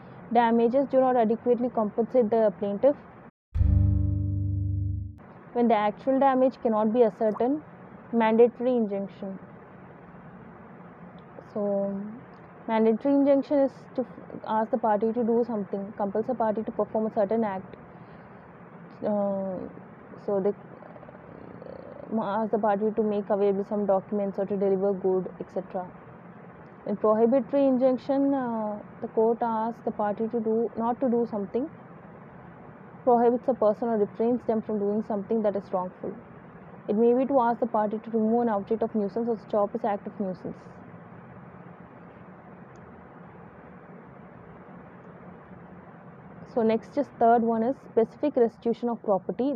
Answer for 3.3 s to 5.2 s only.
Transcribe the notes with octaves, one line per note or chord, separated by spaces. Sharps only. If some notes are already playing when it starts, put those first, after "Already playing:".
D2 G2